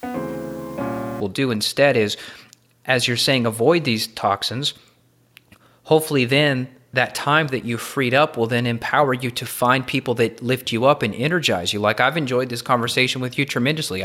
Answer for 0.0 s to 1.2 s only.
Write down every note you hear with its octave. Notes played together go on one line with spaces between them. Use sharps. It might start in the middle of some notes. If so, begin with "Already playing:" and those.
B3
D2 C#3 E3 C4
C2 A#2 C#4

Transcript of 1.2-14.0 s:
will do instead is as you're saying, avoid these toxins, hopefully then that time that you freed up will then empower you to find people that lift you up and energize you. Like I've enjoyed this conversation with you tremendously.